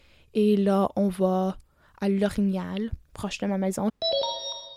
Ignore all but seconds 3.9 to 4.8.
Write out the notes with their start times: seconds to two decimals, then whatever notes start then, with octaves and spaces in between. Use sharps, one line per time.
4.02 E5
4.13 C#5
4.23 A#5